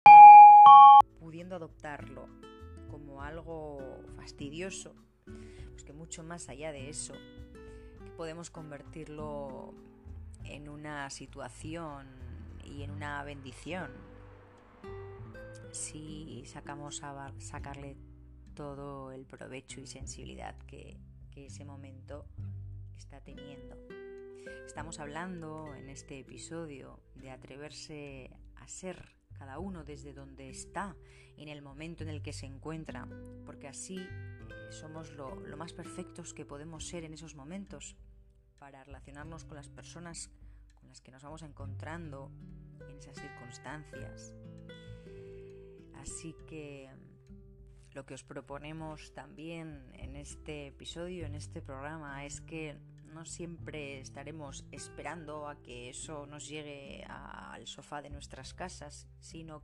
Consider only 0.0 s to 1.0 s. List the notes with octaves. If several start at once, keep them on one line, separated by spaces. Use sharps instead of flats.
G#5
C#6